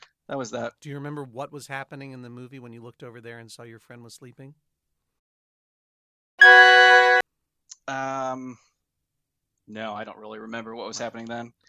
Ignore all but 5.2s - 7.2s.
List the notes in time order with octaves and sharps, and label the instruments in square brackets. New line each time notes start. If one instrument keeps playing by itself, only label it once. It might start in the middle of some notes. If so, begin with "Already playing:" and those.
[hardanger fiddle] F#4 B4 [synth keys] G#6